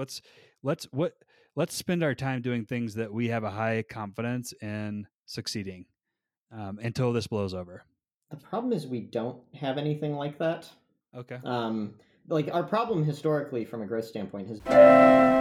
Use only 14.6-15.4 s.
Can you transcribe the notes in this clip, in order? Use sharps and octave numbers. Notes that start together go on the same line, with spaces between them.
C3 C4 D5 E5 F5